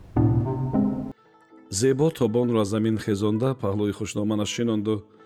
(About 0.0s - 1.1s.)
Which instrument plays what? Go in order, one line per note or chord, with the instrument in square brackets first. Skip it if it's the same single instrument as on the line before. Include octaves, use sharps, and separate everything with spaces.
[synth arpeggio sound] D2 C3 E3 B3 D4 [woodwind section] A2
[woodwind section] C3
[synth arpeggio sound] D3 G#3 C4